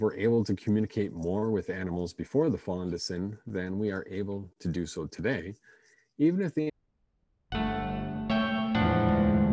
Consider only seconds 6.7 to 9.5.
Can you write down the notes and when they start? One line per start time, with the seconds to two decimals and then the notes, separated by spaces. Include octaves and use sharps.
7.52 G1 G2 A3 F#5
8.30 A3 C#5 E5 G5
8.75 E2 A2 E3 F3 G#3 D4 F#5
9.08 D2 G2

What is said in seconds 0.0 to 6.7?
were able to communicate more with animals before the fall into sin than we are able to do so today. Even if the